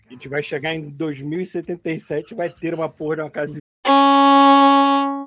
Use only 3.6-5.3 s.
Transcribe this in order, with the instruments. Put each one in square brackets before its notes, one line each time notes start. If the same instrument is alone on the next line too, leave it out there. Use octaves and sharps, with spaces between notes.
[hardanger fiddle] C#4